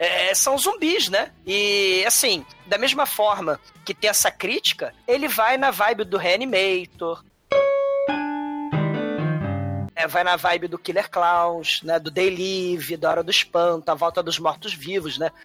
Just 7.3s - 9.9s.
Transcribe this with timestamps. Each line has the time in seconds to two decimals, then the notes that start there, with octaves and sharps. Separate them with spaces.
7.52 C#5
8.08 D4 G#5
8.73 D#3 E3 G3 G#3
8.94 A3 B3 D4
9.18 D#3 F3
9.41 G2 C#3